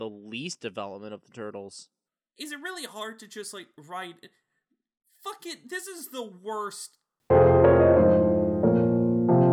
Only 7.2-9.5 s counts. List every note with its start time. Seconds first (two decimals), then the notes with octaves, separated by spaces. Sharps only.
7.30 F2 C3 F3 G#4 C5
7.47 G#4 C5
7.63 A#4 C#5
7.80 C5 D#5
7.96 G#2 F3 C5 D#5
8.63 A#2 F3 A#4 C#5
9.28 C3 F3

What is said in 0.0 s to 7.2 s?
the least development of the turtles. Is it really hard to just like write? Fuck it, this is the worst